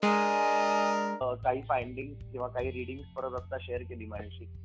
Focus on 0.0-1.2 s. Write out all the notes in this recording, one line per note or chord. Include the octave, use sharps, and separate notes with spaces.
G#3 D4 A#4 D#5 G#5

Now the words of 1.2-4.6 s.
काही फाइंडिंग किंवा काही रिडिंग परत आता शेअर केली माझ्याशी.